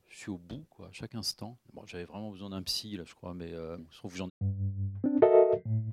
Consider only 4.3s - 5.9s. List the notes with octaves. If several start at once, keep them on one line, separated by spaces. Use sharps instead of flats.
G2
C4 D4
F#4 A4 A#4 D#5 E5
A2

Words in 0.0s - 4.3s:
Je suis au bout, quoi, à chaque instant. Bon, J'avais vraiment besoin d'un psy, là, je crois, mais euh, je trouve que j'en